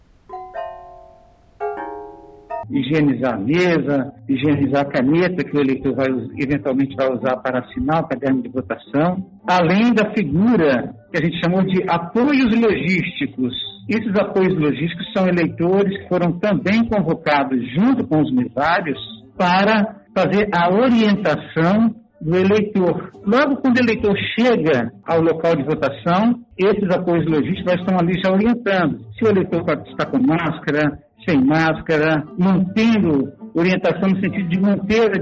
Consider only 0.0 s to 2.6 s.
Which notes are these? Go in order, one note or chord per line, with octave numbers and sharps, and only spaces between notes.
F#4 F#5
C#5 E5 F5 A5 C6
G#4 B4 D5 F5 G5 G#5
D#4 E4 G4 C#5 D5 G#5
A4 E5 F5 A#5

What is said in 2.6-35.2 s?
Higienizar a mesa, higienizar a caneta que o eleitor vai, eventualmente vai usar para assinar o caderno de votação, além da figura que a gente chamou de apoios logísticos. Esses apoios logísticos são eleitores que foram também convocados junto com os mesários para fazer a orientação do eleitor. Logo quando o eleitor chega ao local de votação, esses apoios logísticos estão ali já orientando. Se o eleitor está com máscara, sem máscara, mantendo orientação no sentido de manter a